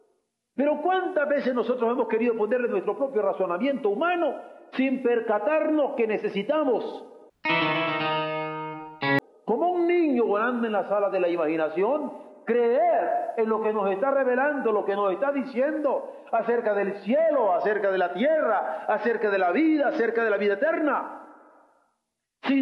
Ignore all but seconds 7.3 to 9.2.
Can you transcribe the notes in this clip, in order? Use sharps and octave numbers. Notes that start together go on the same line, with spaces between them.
D#4
E3 E4
D#3 D#4
E3 E4
D#3 D#4
D#3 D#4
C#3 C#4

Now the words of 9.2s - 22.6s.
como un niño volando en la sala de la imaginación, creer en lo que nos está revelando, lo que nos está diciendo acerca del cielo, acerca de la tierra, acerca de la vida, acerca de la vida eterna. Si